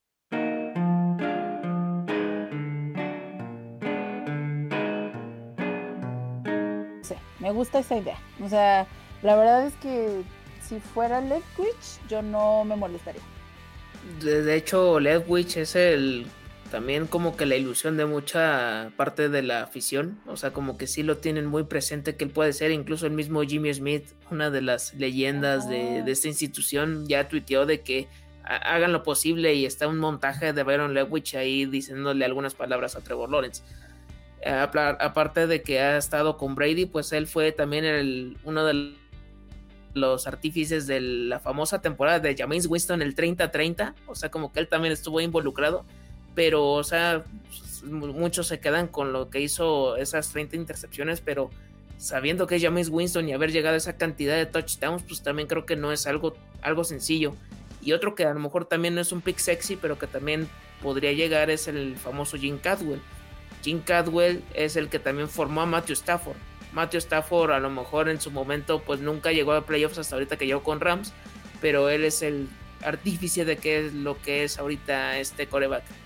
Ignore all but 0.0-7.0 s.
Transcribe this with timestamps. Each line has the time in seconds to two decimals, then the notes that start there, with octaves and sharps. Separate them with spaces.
0.32 A#3 D#4 F#4
0.76 F3
1.19 G#3 D4 F4
1.63 F3
2.08 G#3 D#4 G#4 B4
2.52 D3
2.95 F#3 D4 F#4
3.39 A#2
3.82 G#3 B3 D4
4.27 D3
4.71 G#3 D#4 F#4 B4
5.14 A#2
5.58 F#3 B3 D4 G#4
6.02 B2
6.45 G#3 D#4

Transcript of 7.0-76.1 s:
sé, me gusta esa idea. O sea, la verdad es que si fuera Ledwich, yo no me molestaría. De, hecho, Ledwich es el también como que la ilusión de mucha parte de la afición, o sea, como que sí lo tienen muy presente que él puede ser, incluso el mismo Jimmy Smith, una de las leyendas de, esta institución, ya tuiteó de que hagan lo posible y está un montaje de Byron Lewich ahí diciéndole algunas palabras a Trevor Lawrence. aparte de que ha estado con Brady, pues él fue también el, uno de los artífices de la famosa temporada de James Winston el 30-30, o sea, como que él también estuvo involucrado, pero, o sea, muchos se quedan con lo que hizo esas 30 intercepciones, pero sabiendo que es James Winston y haber llegado a esa cantidad de touchdowns, pues también creo que no es algo, algo sencillo. Y otro que a lo mejor también no es un pick sexy, pero que también podría llegar es el famoso Jim Cadwell. Jim Cadwell es el que también formó a Matthew Stafford. Matthew Stafford a lo mejor en su momento pues nunca llegó a playoffs hasta ahorita que llegó con Rams, pero él es el artífice de qué es lo que es ahorita este coreback.